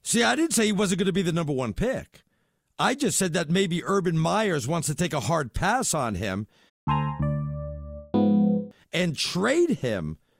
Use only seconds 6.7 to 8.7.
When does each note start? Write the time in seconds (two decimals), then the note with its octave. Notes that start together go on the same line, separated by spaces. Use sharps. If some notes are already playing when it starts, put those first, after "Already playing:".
6.87 D2 A4 C5 G#5 A#5
7.20 D2 D5
8.14 G#2 F3 B3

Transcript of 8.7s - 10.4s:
and trade him,